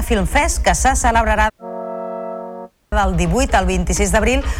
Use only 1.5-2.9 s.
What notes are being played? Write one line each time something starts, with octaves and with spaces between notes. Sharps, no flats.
F#3 A#3 E5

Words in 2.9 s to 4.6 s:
del 18 al 26 d'abril